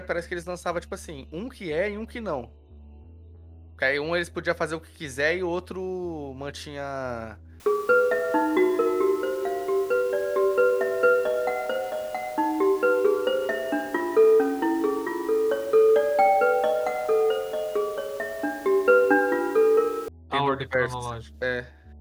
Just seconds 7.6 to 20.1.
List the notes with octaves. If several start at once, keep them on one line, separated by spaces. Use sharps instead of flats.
G#4
B4
E5
D#4
F#4
A#4
G4
C5
F5
G4
B4
D5
G4
B4
E5
B4
D#5
F#5
C5
D#5
F#5
D#4
G4
B4
G#4
C5
E5
D4
F4
A4
C#4
E4
G#4
F4
A4
C#5
A4
D5
G5
B4
D#5
F#5
A4
C5
D#5
G#4
C#5
E5
D4
G4
B4
D4
F4
A4
A#4